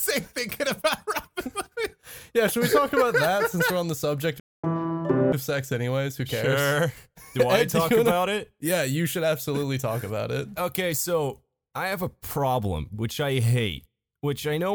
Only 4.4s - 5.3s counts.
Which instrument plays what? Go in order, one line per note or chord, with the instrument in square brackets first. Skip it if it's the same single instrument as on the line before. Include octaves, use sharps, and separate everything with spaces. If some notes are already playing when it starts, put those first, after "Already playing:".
[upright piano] E3 [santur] B4
[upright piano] C3 [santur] C5 D5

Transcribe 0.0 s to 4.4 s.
say thinking about Robin Williams? Yeah, should we talk about that since we're on the subject